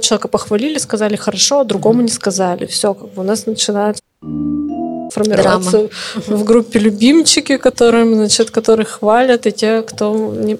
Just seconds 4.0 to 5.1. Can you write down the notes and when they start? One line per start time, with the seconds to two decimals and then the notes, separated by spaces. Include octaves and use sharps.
4.22 D#2 D4
4.69 E2 E4 F5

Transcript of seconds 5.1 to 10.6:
формироваться Драма. в группе любимчики, которым, значит, которых хвалят, и те, кто не,